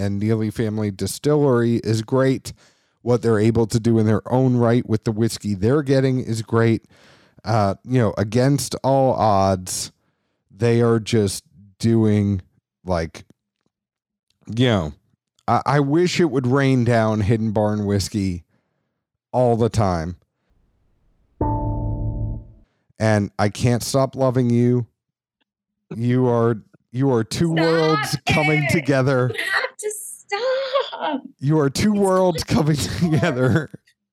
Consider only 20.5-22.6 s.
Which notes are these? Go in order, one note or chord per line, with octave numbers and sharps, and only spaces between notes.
D#1 G#1 A2 D4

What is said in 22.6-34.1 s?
and I can't stop loving you. You are you are two Stop worlds coming together. You have to stop. You are two worlds coming together